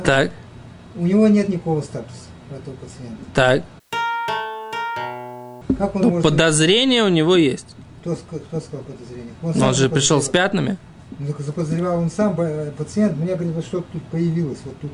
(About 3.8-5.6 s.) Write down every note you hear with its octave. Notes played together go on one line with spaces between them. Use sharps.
A#4
A3
A#4
B2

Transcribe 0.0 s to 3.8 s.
Так, У него нет никакого статуса у этого пациента. так.